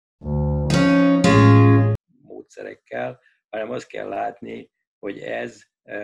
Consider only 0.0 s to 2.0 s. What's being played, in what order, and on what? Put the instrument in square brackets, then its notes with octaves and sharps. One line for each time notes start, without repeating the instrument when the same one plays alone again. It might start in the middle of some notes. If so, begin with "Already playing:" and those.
[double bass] D2
[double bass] F3 [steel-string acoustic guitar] C#4 D#4
[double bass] A1 A2 [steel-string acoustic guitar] G#3 C#4 F4